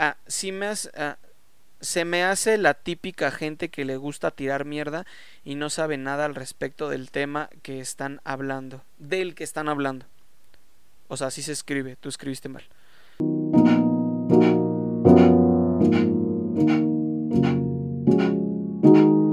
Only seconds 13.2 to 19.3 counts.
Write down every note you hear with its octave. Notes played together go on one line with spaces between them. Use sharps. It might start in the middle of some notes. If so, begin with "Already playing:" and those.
Already playing: D#3 F#3 B3 F4
A#2 F3 B3 D#4
A#2 F3 A#3 D#4 F#4
F#2 F3 B3
G#2 F3 A#3
D#3 A#3 D#4
F2 C#3 F#3 A#3
F3 G#3 C#4 F#4
D#3 G#3 D#4 F#4